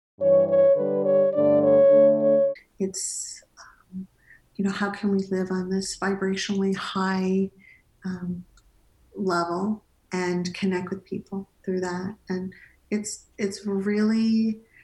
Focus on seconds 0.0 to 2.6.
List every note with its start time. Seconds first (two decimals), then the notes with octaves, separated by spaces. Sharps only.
0.20 G2 E3 G3 C#5
0.48 C#5
0.76 D3 G3 D4 B4
1.05 C#5
1.33 G2 D3 A3 D4 D5
1.62 C#5
1.90 D3 A3 D4
2.20 C#5